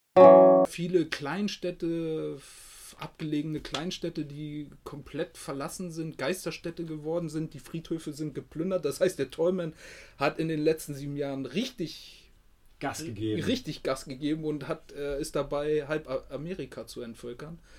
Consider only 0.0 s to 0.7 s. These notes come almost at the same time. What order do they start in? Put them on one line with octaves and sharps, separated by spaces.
F#3 C#4 E3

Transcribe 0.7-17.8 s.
viele Kleinstädte, abgelegene Kleinstädte, die komplett verlassen sind, Geisterstädte geworden sind, die Friedhöfe sind geplündert. Das heißt, der Tollman hat in den letzten sieben Jahren richtig, Gas gegeben. richtig Gas gegeben und hat, äh, ist dabei, halb Amerika zu entvölkern.